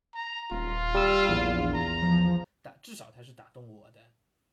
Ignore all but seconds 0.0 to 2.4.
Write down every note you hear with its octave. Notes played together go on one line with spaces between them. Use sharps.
A#5
D#1 F4
G3 E6
A#1 E2
A#5
F3